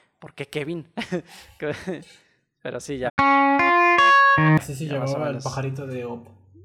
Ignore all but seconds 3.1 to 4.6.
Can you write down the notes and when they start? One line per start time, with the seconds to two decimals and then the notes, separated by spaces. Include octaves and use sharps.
3.19 C#4
3.59 F4
3.98 C#5
4.38 D#3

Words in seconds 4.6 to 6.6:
Así se ya llamaba el pajarito de Op.